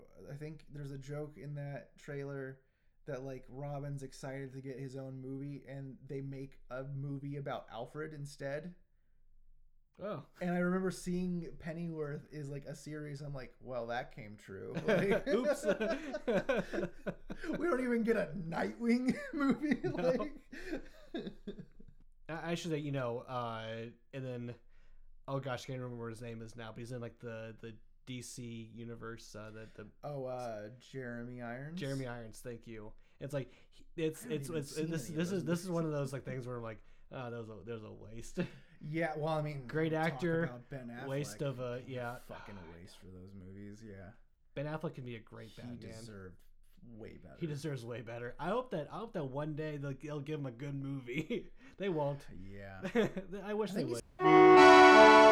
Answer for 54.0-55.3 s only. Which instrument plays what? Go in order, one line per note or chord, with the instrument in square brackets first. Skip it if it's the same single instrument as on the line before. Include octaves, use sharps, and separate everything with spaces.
[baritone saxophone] D#3 [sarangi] F#4
[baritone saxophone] D4 [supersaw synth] E5 B5 C#6
[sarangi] A3